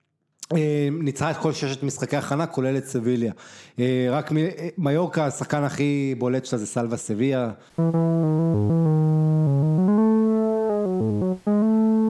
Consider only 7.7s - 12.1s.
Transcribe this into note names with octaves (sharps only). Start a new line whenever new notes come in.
E3
E3
D#3
E3
G#2
E3
D#3
C#3
D#3
F#3
G#3
A3
G#3
F#3
A2
G#2
F#3
G#3
A3